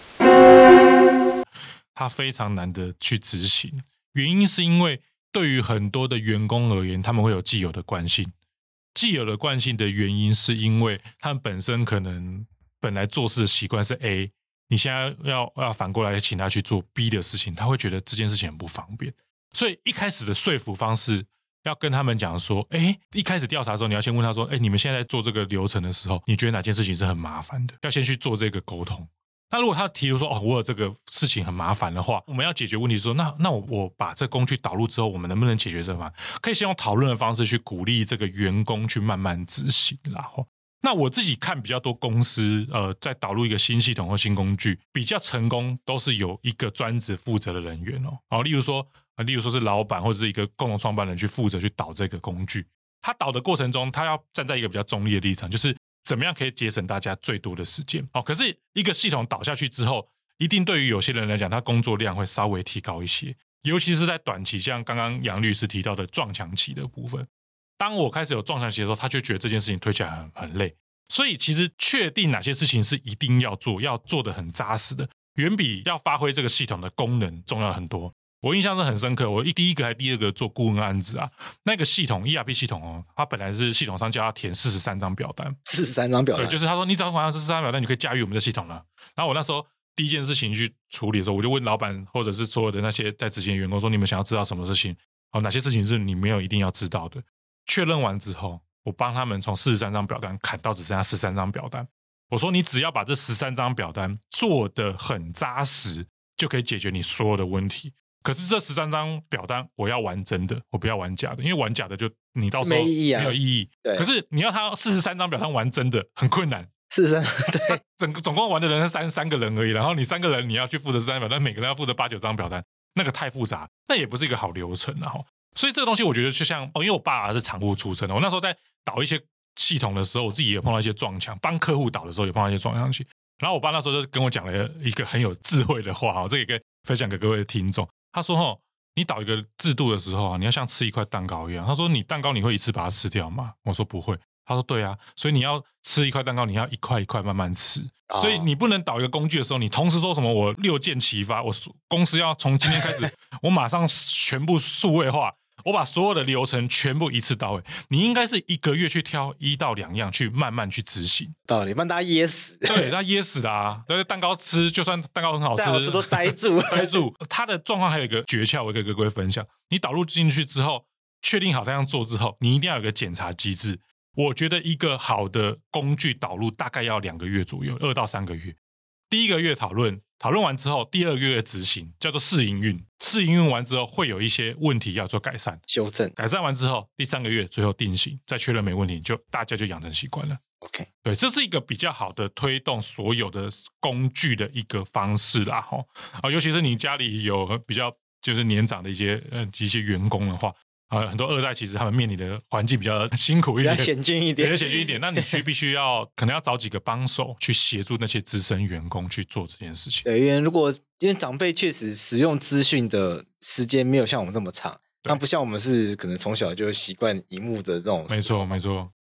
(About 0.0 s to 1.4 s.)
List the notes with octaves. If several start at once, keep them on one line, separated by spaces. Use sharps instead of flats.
C4 F#4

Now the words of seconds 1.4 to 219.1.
他非常难的去执行。原因是因为对于很多的员工而言，他们会有既有的惯性。既有的惯性的原因，是因为他们本身可能 本来做事的习惯是 A，你现在要要反过来请他去做 B 的事情，他会觉得这件事情很不方便。所以一开始的说服方式，要跟他们讲说，哎，一开始调查的时候，你要先问他说，哎，你们现在做这个流程的时候，你觉得哪件事情是很麻烦的？要先去做这个沟通。那如果他提出说，哦，我有这个事情很麻烦的话，我们要解决问题说，那那我我把这工具导入之后，我们能不能解决这个？可以先用讨论的方式去鼓励这个员工去慢慢执行，然后。那我自己看比较多公司，呃，在导入一个新系统或新工具，比较成功都是有一个专职负责的人员哦。好，例如说，例如说是老板或者是一个共同创办人去负责去导这个工具。他导的过程中，他要站在一个比较中立的立场，就是怎么样可以节省大家最多的时间。哦，可是一个系统导下去之后，一定对于有些人来讲，他工作量会稍微提高一些，尤其是在短期，像刚刚杨律师提到的撞墙期的部分。当我开始有撞墙期的时候，他就觉得这件事情推起来很很累，所以其实确定哪些事情是一定要做，要做的很扎实的，远比要发挥这个系统的功能重要很多。我印象是很深刻，我一第一个还第二个做顾问案子啊，那个系统 ERP 系统哦，它本来是系统上叫他填四十三张表单，四十三张表单，对，就是他说你只要完成四十三张表单，你就可以驾驭我们的系统了。然后我那时候第一件事情去处理的时候，我就问老板或者是所有的那些在执行的员工说，你们想要知道什么事情？哦，哪些事情是你没有一定要知道的？确认完之后，我帮他们从四十三张表单砍到只剩下十三张表单。我说：“你只要把这十三张表单做得很扎实，就可以解决你所有的问题。可是这十三张表单，我要玩真的，我不要玩假的，因为玩假的就你到时候没有意义。对。可是你要他四十三张表单玩真的，很困难。四十三， 对，整个总共玩的人是三三个人而已。然后你三个人你要去负责十三张表单，每个人要负责八九张表单，那个太复杂，那也不是一个好流程。然后。所以这个东西，我觉得就像哦，因为我爸是厂务出身的，我那时候在导一些系统的时候，我自己也碰到一些撞墙，帮客户导的时候也碰到一些撞墙期。然后我爸那时候就跟我讲了一个很有智慧的话，这个也可以分享给各位的听众。他说：“哦，你导一个制度的时候啊，你要像吃一块蛋糕一样。他说你蛋糕你会一次把它吃掉吗？我说不会。他说对啊，所以你要吃一块蛋糕，你要一块一块慢慢吃。所以你不能导一个工具的时候，你同时说什么我六箭齐发，我公司要从今天开始， 我马上全部数位化。”我把所有的流程全部一次到位，你应该是一个月去挑一到两样去慢慢去执行，道理，不然大家噎死。对，他噎死的啊！对，蛋糕吃，就算蛋糕很好吃，好吃都塞住，塞住。他的状况还有一个诀窍，我跟各位分享：你导入进去之后，确定好这样做之后，你一定要有个检查机制。我觉得一个好的工具导入大概要两个月左右，二到三个月。第一个月讨论。讨论完之后，第二个月执行叫做试营运。试营运完之后，会有一些问题要做改善、修正。改善完之后，第三个月最后定型，再确认没问题，就大家就养成习惯了。OK，对，这是一个比较好的推动所有的 工具的一个方式啦。哈啊，尤其是你家里有比较就是年长的一些呃一些员工的话。啊，很多二代其实他们面临的环境比较辛苦一点，比较险峻一点， 比较险峻一点。那你需必须要可能要找几个帮手去协助那些资深员工去做这件事情。对，因为如果因为长辈确实使用资讯的时间没有像我们这么长，那不像我们是可能从小就习惯荧幕的这种。没错，没错。